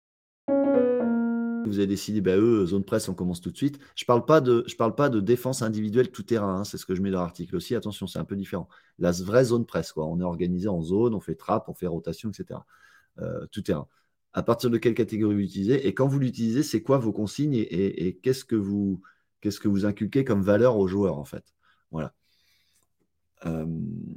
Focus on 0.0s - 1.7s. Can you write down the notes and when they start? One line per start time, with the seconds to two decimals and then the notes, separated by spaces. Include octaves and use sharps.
0.48 C#4
0.64 C#4
0.74 B3
1.00 A#3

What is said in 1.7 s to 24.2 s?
vous avez décidé, bah, eux, zone presse, on commence tout de suite. Je ne parle, pas de, parle pas de défense individuelle tout terrain, hein, c'est ce que je mets dans l'article aussi. Attention, c'est un peu différent. La vraie zone presse, quoi. on est organisé en zone, on fait trappe, on fait rotation, etc. Euh, tout terrain. À partir de quelle catégorie vous l'utilisez? Et quand vous l'utilisez, c'est quoi vos consignes et, qu'est-ce que vous que vous inculquez comme valeur aux joueurs, en fait? Voilà. Euh,